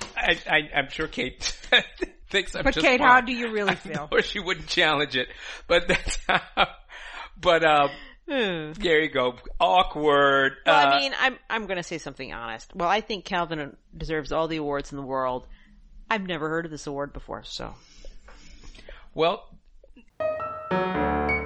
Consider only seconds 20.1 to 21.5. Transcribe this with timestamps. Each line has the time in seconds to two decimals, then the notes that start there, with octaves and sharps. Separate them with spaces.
20.20 D#5
20.40 E6
20.71 F#3
20.94 D2
21.29 C#7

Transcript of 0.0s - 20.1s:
I, I, I'm sure Kate thinks I'm But Kate, how do you really feel? Or she wouldn't challenge it. But that's how, but um, hmm. there you go. Awkward. Well, Uh, I mean, I'm I'm going to say something honest. Well, I think Calvin deserves all the awards in the world. I've never heard of this award before, so well,